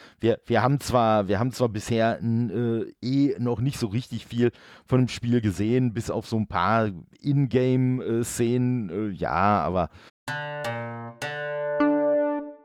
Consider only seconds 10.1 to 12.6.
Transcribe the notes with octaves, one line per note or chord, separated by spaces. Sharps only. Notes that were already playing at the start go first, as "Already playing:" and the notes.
D3
A#2
D3
D4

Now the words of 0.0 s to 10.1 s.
wir, wir haben zwar, wir haben zwar bisher äh, eh noch nicht so richtig viel von dem Spiel gesehen, bis auf so ein paar Ingame-Szenen, äh, ja, aber